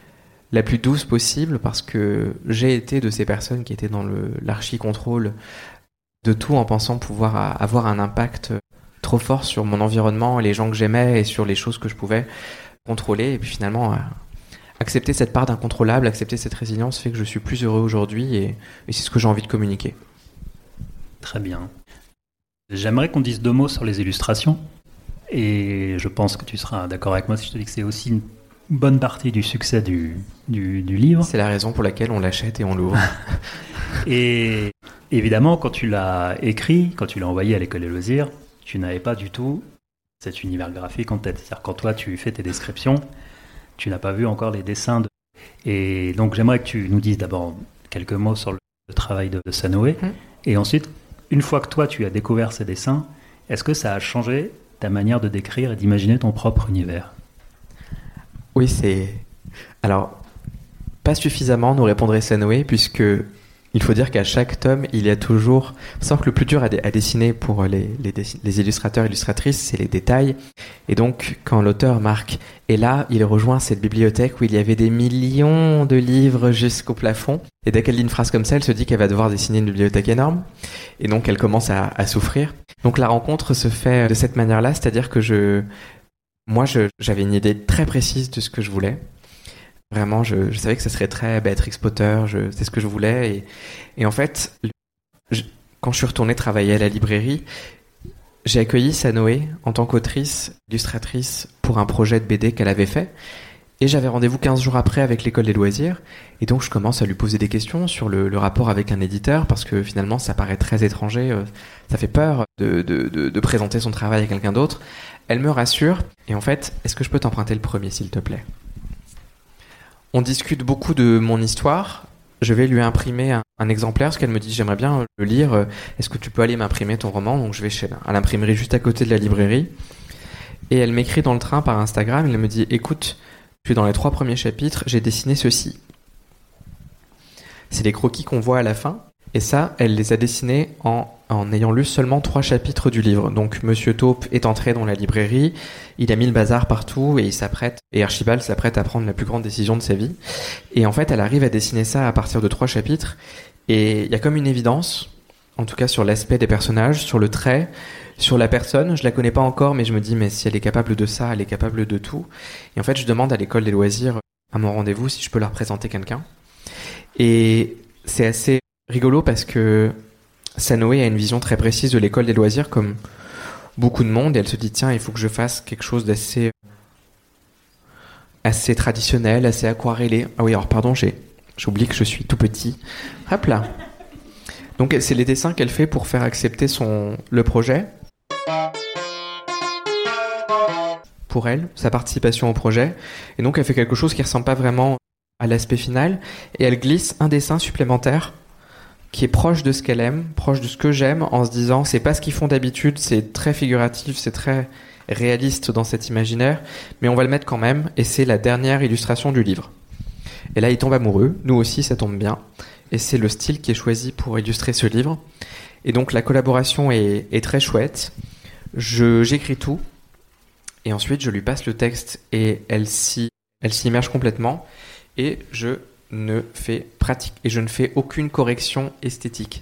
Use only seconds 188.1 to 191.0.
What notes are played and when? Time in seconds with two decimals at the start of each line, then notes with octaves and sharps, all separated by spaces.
188.30 C#5
188.47 D#3
188.74 A4
188.95 F3
189.48 F4
189.61 F4
189.86 G#4
190.05 A3
190.49 G#3
190.67 E3